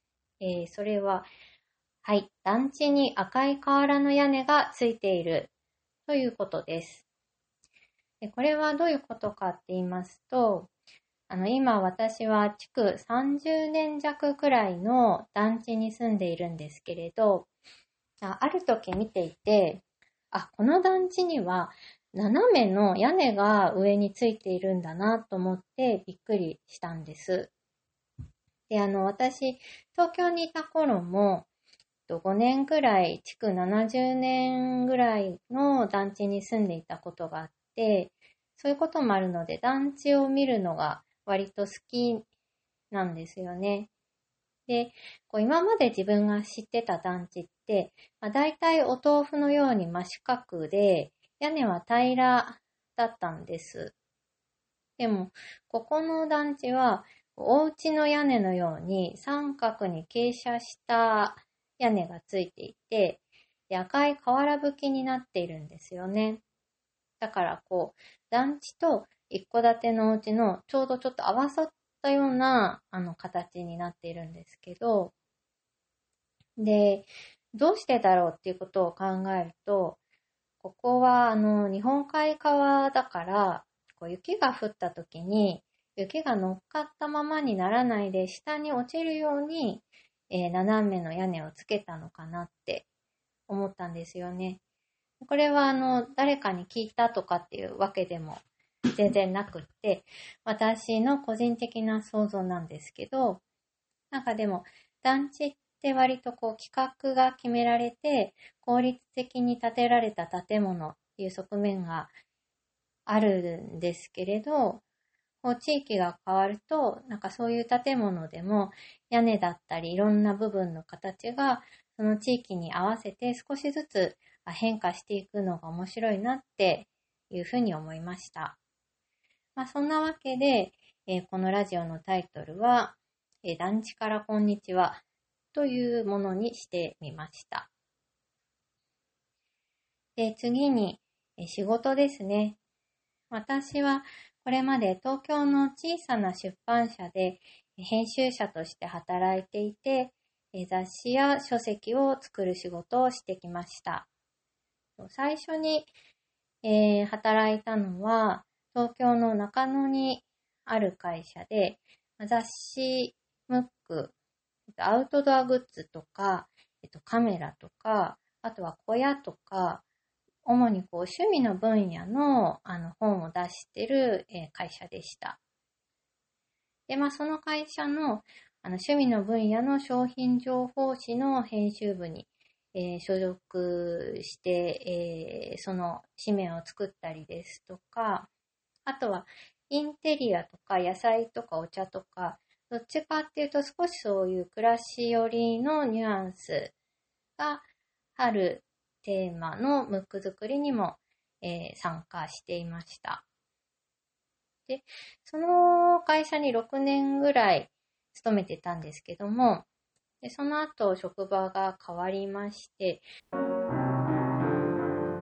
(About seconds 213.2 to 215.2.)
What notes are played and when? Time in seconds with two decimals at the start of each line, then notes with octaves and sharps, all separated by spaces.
213.32 F#3 A#3 C#4 F#4
213.68 C2 C3 D#3 F#3
214.05 C2 C3 D#3 F#3
214.40 G2 D3 F3
214.76 G2 D3 F3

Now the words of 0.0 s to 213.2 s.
えー、それは、はい、団地に赤い瓦の屋根がついているということです。でこれはどういうことかって言いますと、あの、今私は築30年弱くらいの団地に住んでいるんですけれど、ある時見ていて、あ、この団地には斜めの屋根が上についているんだなと思ってびっくりしたんです。で、あの、私、東京にいた頃も、5年くらい、築70年ぐらいの団地に住んでいたことがあって、そういうこともあるので、団地を見るのが割と好きなんですよね。で、こう今まで自分が知ってた団地って、まあ、大体お豆腐のように真四角で、屋根は平らだったんです。でも、ここの団地は、お家の屋根のように三角に傾斜した屋根がついていて、赤い瓦吹きになっているんですよね。だからこう、団地と一戸建てのお家のちょうどちょっと合わさったような、あの、形になっているんですけど、で、どうしてだろうっていうことを考えると、ここは、あの、日本海側だから、こう雪が降った時に、雪が乗っかったままにならないで、下に落ちるように、えー、斜めの屋根をつけたのかなって思ったんですよね。これは、あの、誰かに聞いたとかっていうわけでも全然なくって、私の個人的な想像なんですけど、なんかでも、団地って割とこう企画が決められて、効率的に建てられた建物っていう側面があるんですけれど、こう地域が変わると、なんかそういう建物でも屋根だったりいろんな部分の形がその地域に合わせて少しずつ変化していくのが面白いなっていうふうに思いました。まあ、そんなわけで、えー、このラジオのタイトルは、えー、団地からこんにちはというものにしてみました。で、次に、えー、仕事ですね。私はこれまで東京の小さな出版社で編集者として働いていて、雑誌や書籍を作る仕事をしてきました。最初に、えー、働いたのは、東京の中野にある会社で、雑誌、ムック、アウトドアグッズとか、えっと、カメラとか、あとは小屋とか、主にこう趣味の分野のあの本を出してる、え、会社でした。で、まあその会社のあの趣味の分野の商品情報誌の編集部に、えー、所属して、えー、その紙面を作ったりですとか、あとはインテリアとか野菜とかお茶とか、どっちかっていうと少しそういう暮らし寄りのニュアンスがあるテーマのムック作りにも、えー、参加していました。で、その会社に6年ぐらい 勤めてたんですけども、でその後職場が変わりまして、